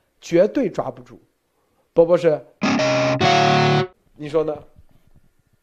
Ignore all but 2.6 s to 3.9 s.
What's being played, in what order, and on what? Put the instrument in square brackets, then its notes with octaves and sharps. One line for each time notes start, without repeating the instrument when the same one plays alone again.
[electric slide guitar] G#3 B3 C#4
C3 C#4 D#5
[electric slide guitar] A2 D3 F5 [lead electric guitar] F#4 C#5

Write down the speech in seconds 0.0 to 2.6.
绝对抓不住。波博士，